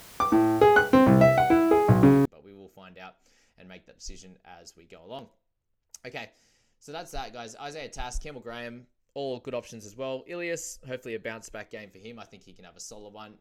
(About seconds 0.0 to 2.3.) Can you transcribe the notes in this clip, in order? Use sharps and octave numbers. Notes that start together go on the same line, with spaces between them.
D6
A2
G#4
F#6
C4
C2
E5
F#5
E4
G#4
B1
C#3